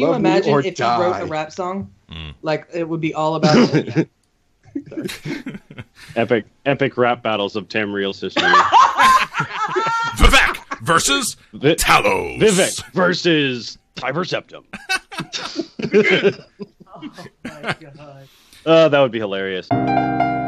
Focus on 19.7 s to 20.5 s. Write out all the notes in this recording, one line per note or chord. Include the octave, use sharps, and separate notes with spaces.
C2 C3 D#3 G3 F5
G5
F5
G5
F5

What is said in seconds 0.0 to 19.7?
you Love imagine or if he wrote a rap song? Mm. Like it would be all about. Epic, epic rap battles of Tamriel's history. Vivec versus Vi- Talos. Vivec versus Tiber Septim. Oh my god. Uh, that would be hilarious.